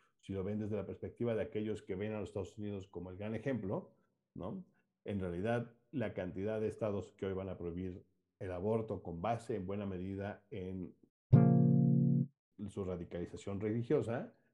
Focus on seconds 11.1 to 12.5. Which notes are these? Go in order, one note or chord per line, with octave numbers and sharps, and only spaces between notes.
A#2 C#3 F3 A#3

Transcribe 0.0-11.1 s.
si lo ven desde la perspectiva de aquellos que ven a los Estados Unidos como el gran ejemplo, ¿no? En realidad, la cantidad de estados que hoy van a prohibir el aborto con base en buena medida en